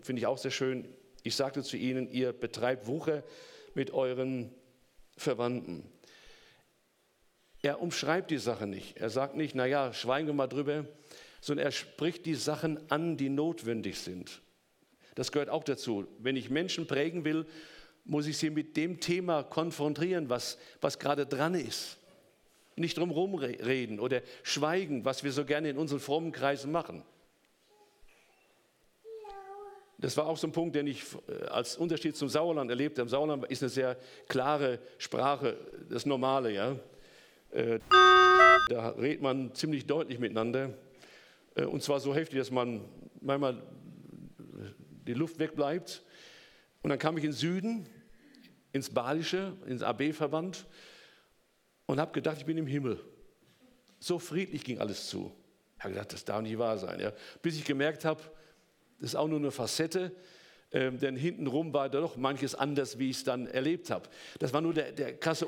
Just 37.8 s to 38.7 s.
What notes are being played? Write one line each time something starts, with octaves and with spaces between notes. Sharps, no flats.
F#4 D#6 G6
E5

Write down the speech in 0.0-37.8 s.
finde ich auch sehr schön. Ich sagte zu ihnen, ihr betreibt Wucher mit euren Verwandten. Er umschreibt die Sache nicht. Er sagt nicht, naja, schweigen wir mal drüber, sondern er spricht die Sachen an, die notwendig sind. Das gehört auch dazu. Wenn ich Menschen prägen will, muss ich sie mit dem Thema konfrontieren, was, was gerade dran ist. Nicht drum reden oder schweigen, was wir so gerne in unseren frommen Kreisen machen. Das war auch so ein Punkt, den ich äh, als Unterschied zum Sauerland erlebte. Im Sauerland ist eine sehr klare Sprache, das Normale. Ja? Äh,